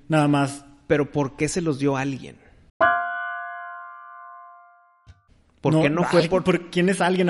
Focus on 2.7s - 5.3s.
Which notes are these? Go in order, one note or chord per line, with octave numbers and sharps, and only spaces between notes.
F5 C6 D6 F6 F#6 G#6